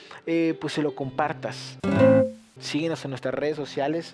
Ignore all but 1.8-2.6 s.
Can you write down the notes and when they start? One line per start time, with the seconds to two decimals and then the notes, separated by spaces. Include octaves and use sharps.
1.84 G3
1.87 C#4
1.91 E3
1.95 A2
1.99 C4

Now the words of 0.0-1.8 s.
eh, pues se lo compartas.